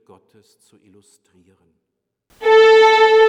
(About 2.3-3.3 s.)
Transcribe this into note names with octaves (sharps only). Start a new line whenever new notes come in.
A4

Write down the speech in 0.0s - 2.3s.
Gottes zu illustrieren.